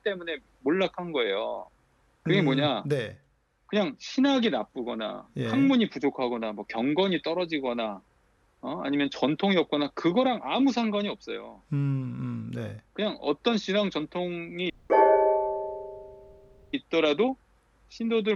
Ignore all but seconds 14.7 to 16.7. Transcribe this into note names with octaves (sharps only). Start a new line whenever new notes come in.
G4 G#4 C5 C#5 D#5 A5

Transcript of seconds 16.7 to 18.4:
있더라도 신도들